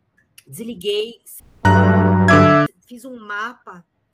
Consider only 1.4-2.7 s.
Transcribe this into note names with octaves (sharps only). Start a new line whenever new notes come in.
G2 F#3 A3 A#5 F#6
D3 E5 D6 G#6